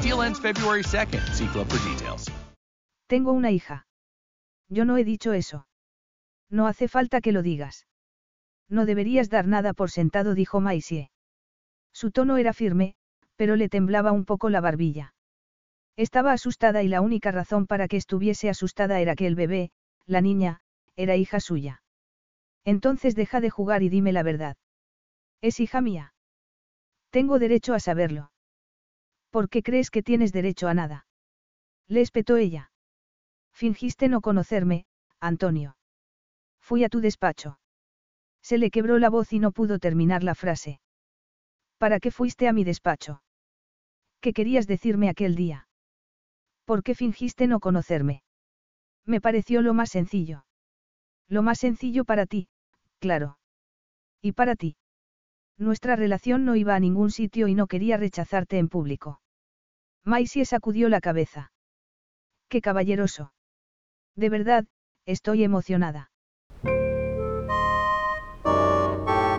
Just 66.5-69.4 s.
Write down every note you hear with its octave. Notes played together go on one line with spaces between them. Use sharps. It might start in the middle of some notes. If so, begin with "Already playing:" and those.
D1 C5 D7
A4
D#5 C6
F#2 C3 G#3 D#4 D5 C#6
A2 G4 A4 G5 C#6